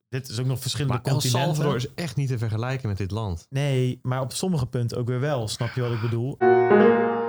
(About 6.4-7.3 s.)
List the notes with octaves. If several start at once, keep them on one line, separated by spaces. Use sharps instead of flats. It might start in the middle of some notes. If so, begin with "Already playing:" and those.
Already playing: A#2 F#4
G#3
A#3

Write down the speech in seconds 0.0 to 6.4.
Dit is ook nog verschillende Maar El continenten. Salvador is echt niet te vergelijken met dit land. Nee, maar op sommige punten ook weer wel. Snap je wat ik bedoel?